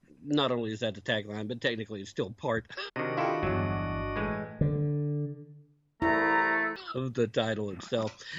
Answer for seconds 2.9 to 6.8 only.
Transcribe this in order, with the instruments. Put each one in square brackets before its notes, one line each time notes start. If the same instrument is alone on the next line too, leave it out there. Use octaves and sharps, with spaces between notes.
[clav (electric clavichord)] C3 D#3 [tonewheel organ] D4 F#4 D#5
[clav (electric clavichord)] D#3 E4 A4 [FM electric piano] F4 G4
[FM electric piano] G1 [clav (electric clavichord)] E2 F#3
[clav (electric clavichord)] A2 E3 G#3
[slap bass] D3
[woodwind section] C2 A#5 [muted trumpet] A3 [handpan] E4